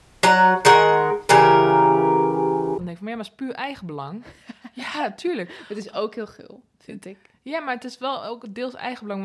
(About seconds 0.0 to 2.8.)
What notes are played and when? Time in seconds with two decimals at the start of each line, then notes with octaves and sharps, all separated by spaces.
0.23 F#3 F#5 A#5
0.65 D#3 G#3 A#4 F#5
1.29 C#3 E3 G4 A#4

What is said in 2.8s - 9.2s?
En denk van, ja, maar het is puur eigenbelang. ja, tuurlijk. Het is ook heel gul, vind ik. Ja, maar het is wel ook deels eigenbelang.